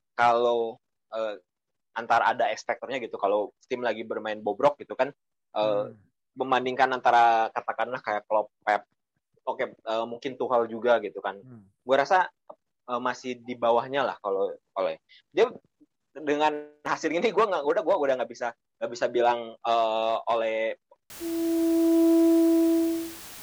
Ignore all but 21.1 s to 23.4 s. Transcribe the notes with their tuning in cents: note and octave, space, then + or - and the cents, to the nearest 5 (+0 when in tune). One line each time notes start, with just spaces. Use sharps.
E4 +5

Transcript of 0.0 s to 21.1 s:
kalau uh, antar ada ekspektornya gitu, kalau tim lagi bermain bobrok gitu kan, uh, hmm. membandingkan antara katakanlah kayak Klopp, Pep, oke okay, uh, mungkin Tuchel juga gitu kan. Hmm. Gue rasa uh, masih di bawahnya lah kalau oleh dia dengan hasil ini gue nggak udah gue udah nggak bisa nggak bisa bilang uh, oleh